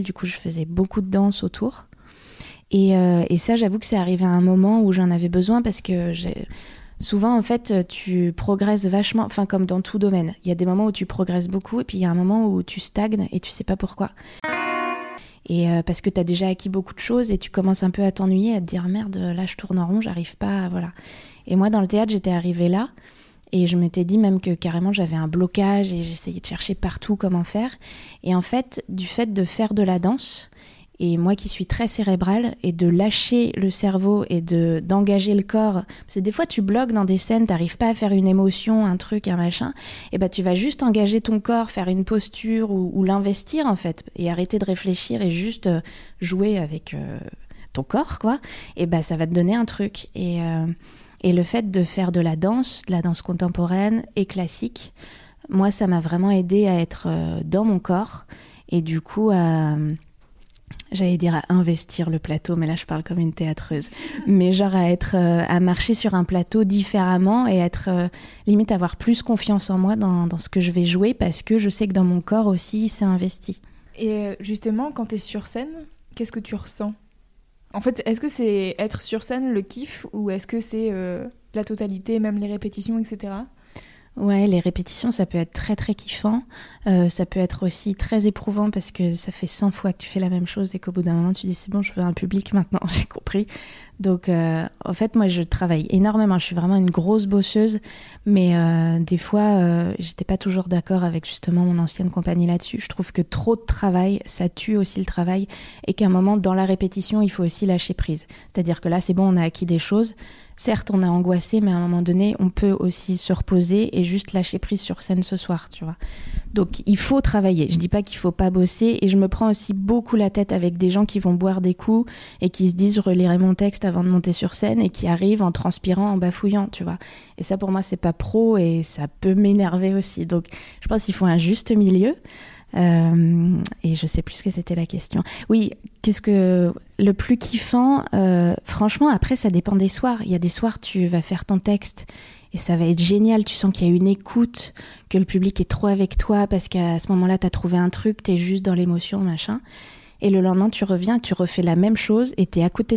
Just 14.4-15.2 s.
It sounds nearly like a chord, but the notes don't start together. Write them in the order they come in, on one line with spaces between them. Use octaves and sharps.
D#4 B3 F4 F#4